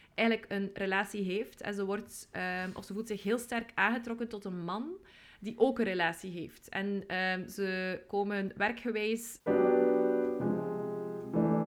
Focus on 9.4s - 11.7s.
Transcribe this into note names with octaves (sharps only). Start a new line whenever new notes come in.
F#3 B3 D4 G4 B4
C3 F3 G#3
E3 A3 D4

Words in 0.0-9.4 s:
eigenlijk een relatie heeft. En ze, wordt, ehm, of ze voelt zich heel sterk aangetrokken tot een man die ook een relatie heeft. En ehm, ze komen werkgewijs...